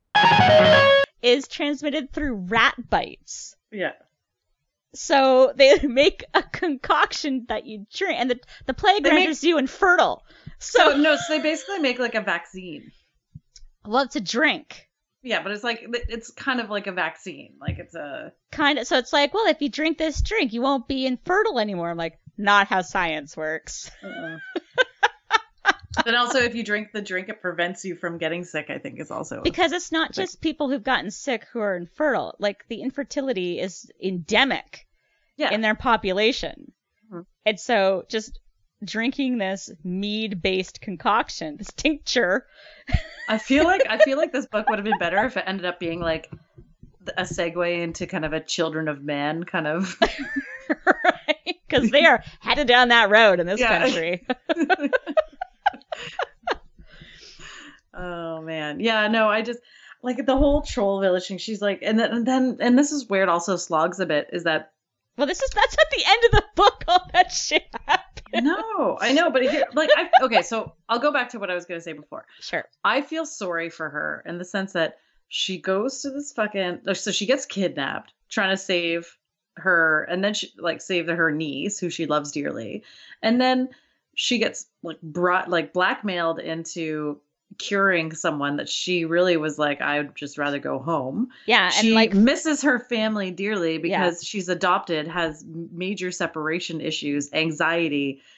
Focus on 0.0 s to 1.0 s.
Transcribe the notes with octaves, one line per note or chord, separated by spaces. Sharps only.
F#3 G#5
A#5
G#2 G#5
F#5
F#3 D#5
G#2 D#5
C#5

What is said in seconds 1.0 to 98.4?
is transmitted through rat bites. yeah. So they make a concoction that you drink, and the, the plague They make- renders you infertile. So So, no, so they basically make like a vaccine. well, it's a drink. Yeah, but it's like it's kind of like a vaccine. Like it's a Kind of. So it's like, well, if you drink this drink, you won't be infertile anymore. I'm like, not how science works. uh-uh. Then also if you drink the drink, it prevents you from getting sick. I think is also Because it's not just people who've gotten sick who are infertile. Like, the infertility is endemic. yeah. in their population. Mhm. And so just drinking this mead based concoction, this tincture, I feel like I feel like this book would have been better if it ended up being like a segue into kind of a children of man kind of right? Because they are headed down that road in this Yeah. country. Oh man. Yeah, no, I just like the whole troll village thing. She's like and then and then and this is where it also slogs a bit is that well, this is that's at the end of the book. All that shit happened. no, I know, but here like I okay, so I'll go back to what I was gonna say before. Sure. I feel sorry for her in the sense that she goes to this fucking so she gets kidnapped trying to save her and then she like save her niece who she loves dearly and then she gets like brought like blackmailed into curing someone that she really was like i'd just rather go home. Yeah, and like misses her family dearly because she's adopted has major separation issues anxiety